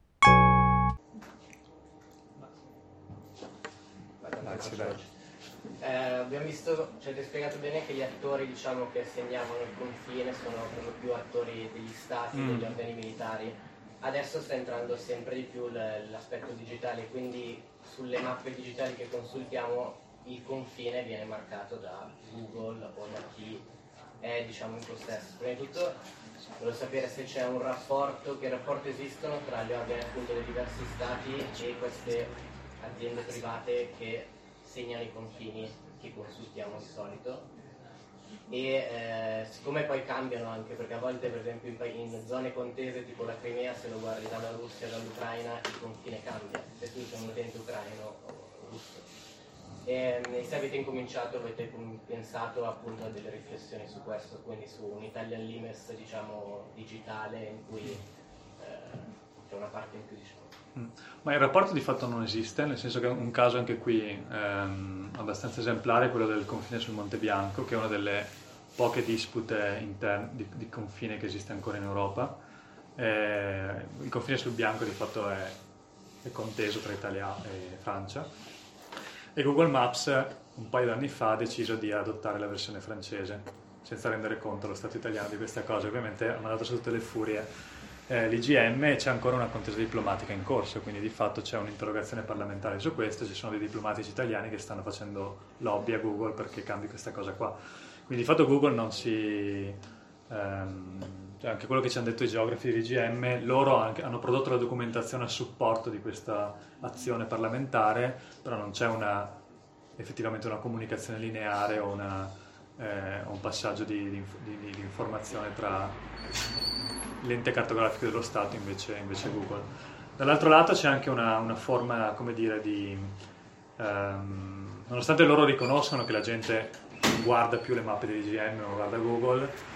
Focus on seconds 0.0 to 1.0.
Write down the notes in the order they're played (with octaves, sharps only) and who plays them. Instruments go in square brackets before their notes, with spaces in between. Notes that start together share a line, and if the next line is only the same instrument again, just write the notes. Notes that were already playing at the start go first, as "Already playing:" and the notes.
[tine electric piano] B1 G#5 C#6